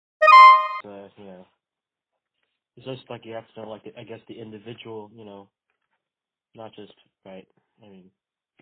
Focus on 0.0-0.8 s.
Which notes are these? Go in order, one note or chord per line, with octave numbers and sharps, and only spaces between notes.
D#5
D#6
C6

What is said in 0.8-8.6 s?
uh, you know, it's just like you have to know, like, I guess the individual, you know, not just, right? I mean,